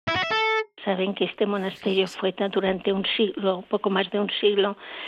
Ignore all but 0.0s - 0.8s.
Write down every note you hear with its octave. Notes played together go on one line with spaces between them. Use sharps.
E4
F#4
E5
A4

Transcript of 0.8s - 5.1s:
Saben que este monasterio fue durante un siglo, poco más de un siglo,